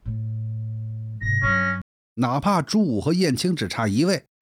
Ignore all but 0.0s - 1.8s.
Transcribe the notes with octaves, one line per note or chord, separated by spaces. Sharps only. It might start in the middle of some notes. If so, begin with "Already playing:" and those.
A2
G#2 C3 A#6
G2 F#3 C#4